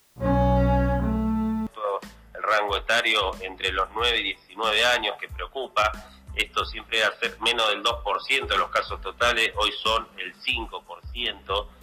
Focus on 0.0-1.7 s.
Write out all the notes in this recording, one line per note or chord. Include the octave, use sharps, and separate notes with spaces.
B1 C#4
A3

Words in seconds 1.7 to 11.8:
todo el rango etario entre los 9 y 19 años que preocupa. Esto siempre va a ser menos del 2% de los casos totales, hoy son el 5%.